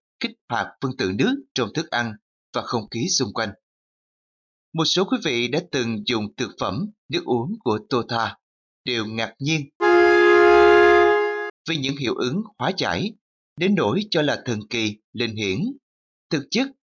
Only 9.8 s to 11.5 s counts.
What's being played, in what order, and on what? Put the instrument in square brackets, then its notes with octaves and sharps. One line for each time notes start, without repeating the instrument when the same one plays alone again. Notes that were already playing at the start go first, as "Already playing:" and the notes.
[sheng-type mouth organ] F4 G#4 F5 G#5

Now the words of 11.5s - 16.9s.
vì những hiệu ứng hóa giải, đến nỗi cho là thần kỳ, linh hiển. Thực chất,